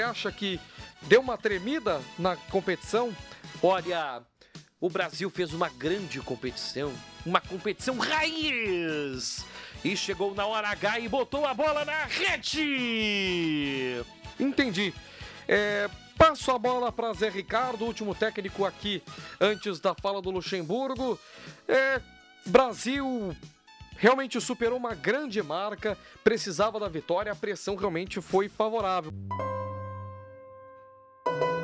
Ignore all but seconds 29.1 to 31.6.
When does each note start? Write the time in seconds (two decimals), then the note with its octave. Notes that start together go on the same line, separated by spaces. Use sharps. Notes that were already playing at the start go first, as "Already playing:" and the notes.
Already playing: G2
29.31 B5
29.39 C5 C6
31.26 E3 B4 B5
31.34 D3
31.41 E3 B4 B5